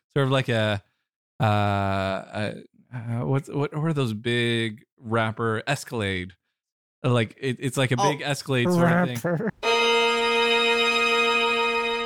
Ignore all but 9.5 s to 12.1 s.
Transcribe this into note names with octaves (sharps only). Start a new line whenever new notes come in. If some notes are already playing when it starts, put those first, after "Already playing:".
A#3 D#6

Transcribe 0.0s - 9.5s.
sort of like a uh, uh, uh what what what are those big rapper Escalade? Like it, it's like a Oh, big Escalade sort of thing.